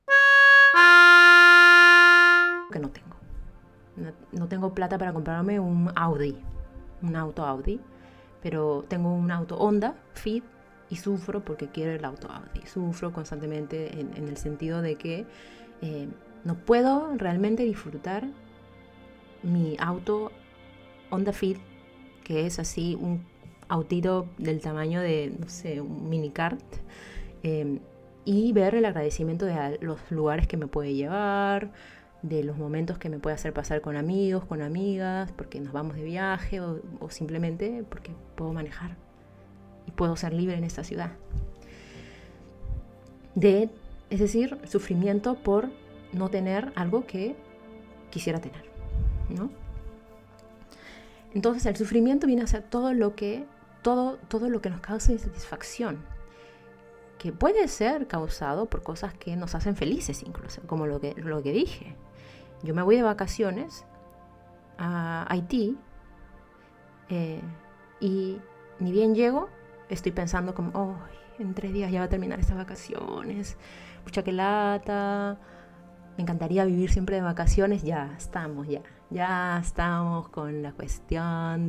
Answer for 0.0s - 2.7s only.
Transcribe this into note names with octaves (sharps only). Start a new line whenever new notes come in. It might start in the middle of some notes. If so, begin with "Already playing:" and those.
C#5
F4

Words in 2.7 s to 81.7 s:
que no tengo. no tengo plata para comprarme un Audi, un auto Audi, pero tengo un auto Honda Fit y sufro porque quiero el auto Audi. Sufro constantemente en, el sentido de que eh, no puedo realmente disfrutar mi auto Honda Fit, que es así un autito del tamaño de, no sé, un mini kart. Em, y ver el agradecimiento de los lugares que me puede llevar, de los momentos que me puede hacer pasar con amigos, con amigas, porque nos vamos de viaje o, simplemente porque puedo manejar y puedo ser libre en esta ciudad. De, es decir, sufrimiento por no tener algo que quisiera tener, ¿no? Entonces el sufrimiento viene a ser todo lo que, todo, todo lo que nos causa insatisfacción, puede ser causado por cosas que nos hacen felices incluso, como lo que, lo que dije. Yo me voy de vacaciones a Haití eh, y ni bien llego, estoy pensando como, oh, en tres días ya va a terminar estas vacaciones, mucha que lata, me encantaría vivir siempre de vacaciones, ya estamos, ya, ya estamos con la cuestión